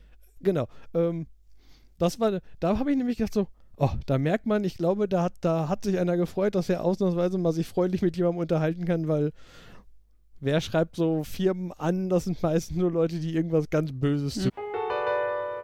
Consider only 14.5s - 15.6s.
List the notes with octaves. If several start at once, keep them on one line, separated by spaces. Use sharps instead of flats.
G#4
F#4 A4
B4 D5
B4 D5